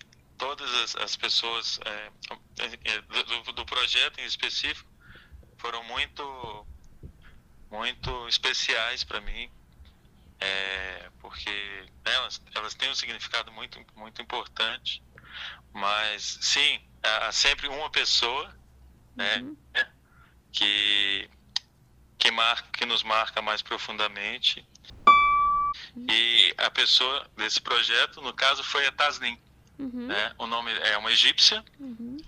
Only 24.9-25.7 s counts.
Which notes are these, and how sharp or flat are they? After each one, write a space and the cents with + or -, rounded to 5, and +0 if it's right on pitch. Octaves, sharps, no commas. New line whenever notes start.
D6 -25